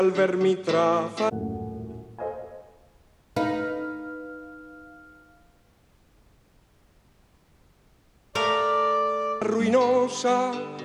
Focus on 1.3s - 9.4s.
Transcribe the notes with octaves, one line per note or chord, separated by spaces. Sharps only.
D#1 F#2 A2 A4 F#5
A4 C5 D#5 F5 G#5
D#4 B4 F5 F6
A3 A#4 D5 F5